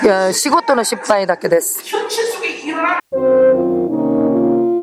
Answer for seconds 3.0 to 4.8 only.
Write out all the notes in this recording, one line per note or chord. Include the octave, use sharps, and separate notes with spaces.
F#2 D#3 F#3 C4 C5
F4
C3 D#3 A#3 C#4 D#4
F4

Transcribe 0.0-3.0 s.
仕事の失敗だけです。